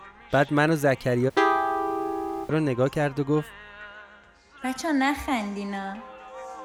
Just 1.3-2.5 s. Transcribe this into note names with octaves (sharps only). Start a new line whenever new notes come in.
E4 G4 G#4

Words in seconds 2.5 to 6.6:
رو نگاه کرد و گفت بچه ها نخندینا